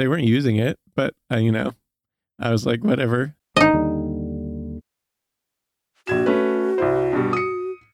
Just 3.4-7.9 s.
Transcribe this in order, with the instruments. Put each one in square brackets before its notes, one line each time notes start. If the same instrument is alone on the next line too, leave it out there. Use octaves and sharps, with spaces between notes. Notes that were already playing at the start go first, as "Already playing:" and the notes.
[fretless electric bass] G#1 D3 [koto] D#4 D#5
[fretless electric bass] D#2 D3 G3
[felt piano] A#1 G#6 E7 [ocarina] F#4
[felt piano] A3 C#4 B4
C2 E4 C5
G2 B2 G3
D#6 C#7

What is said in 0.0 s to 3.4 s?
They weren't using it. But uh, you know, I was like, whatever.